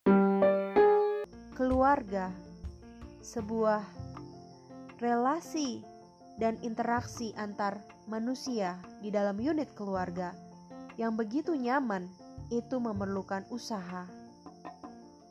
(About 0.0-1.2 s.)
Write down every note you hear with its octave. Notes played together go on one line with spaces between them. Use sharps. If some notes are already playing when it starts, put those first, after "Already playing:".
G3
D5
G#4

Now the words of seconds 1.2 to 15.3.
keluarga, sebuah relasi dan interaksi antar manusia di dalam unit keluarga yang begitu nyaman itu memerlukan usaha.